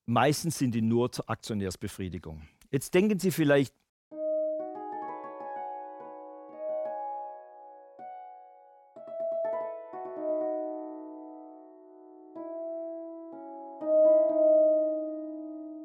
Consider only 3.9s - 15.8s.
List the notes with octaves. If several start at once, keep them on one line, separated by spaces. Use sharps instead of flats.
D#4
F#4
G#4
A4
C#5
B4
C#5
G#5
F#5
B4 C#5
C#5 D#5
F#5
G#5
F#5
E5
E5
E5
E5
A4
B4
A4
F#4
F#4
D#4
D#4
F#4
E4
C#4
D#4
E4
D#4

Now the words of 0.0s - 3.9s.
Meistens sind die nur zur Aktionärsbefriedigung. Jetzt denken Sie vielleicht,